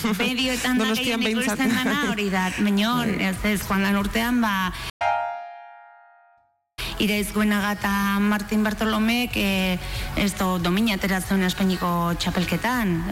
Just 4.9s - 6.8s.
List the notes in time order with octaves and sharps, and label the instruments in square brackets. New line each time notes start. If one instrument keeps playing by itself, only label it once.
[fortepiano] D#5 F5 G5 G#5 A#5